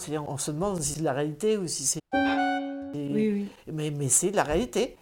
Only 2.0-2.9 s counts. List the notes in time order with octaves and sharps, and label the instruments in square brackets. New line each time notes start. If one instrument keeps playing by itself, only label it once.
[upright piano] C#4 [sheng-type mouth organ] G5
[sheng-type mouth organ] F#5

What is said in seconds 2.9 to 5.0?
Oui, oui. Mais, mais c'est de la réalité.